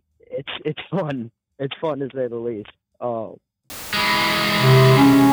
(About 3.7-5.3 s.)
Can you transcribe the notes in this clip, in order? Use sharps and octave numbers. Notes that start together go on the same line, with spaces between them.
E3 G#3
C3
C#4